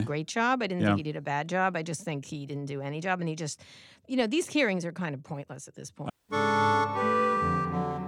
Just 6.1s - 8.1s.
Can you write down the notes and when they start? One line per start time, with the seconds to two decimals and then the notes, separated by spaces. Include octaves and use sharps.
6.32 G#2 C#3 D4 A4 C#6
6.95 A3 G4 B4
7.40 F2 D3
7.70 D3 F#3